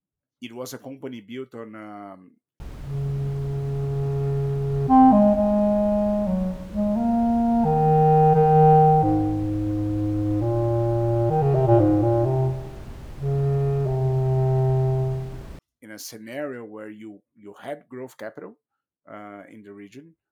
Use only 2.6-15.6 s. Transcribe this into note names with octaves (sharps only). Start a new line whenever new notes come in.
C#3
C4
G#3
G#3
F#3
G#3
A#3
D#3
D#3
G#2
A#2
D#3
C#3
C3
A#2
G#2
A#2
C3
C#3
C3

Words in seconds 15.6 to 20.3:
in a scenario where you you had growth capital uh, in the region.